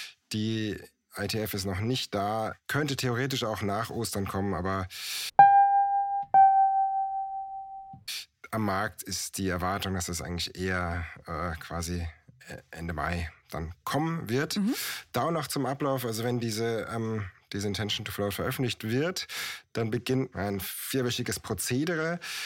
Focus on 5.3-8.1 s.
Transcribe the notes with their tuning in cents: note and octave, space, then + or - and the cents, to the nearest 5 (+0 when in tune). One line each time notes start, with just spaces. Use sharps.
G5 +30
G5 -15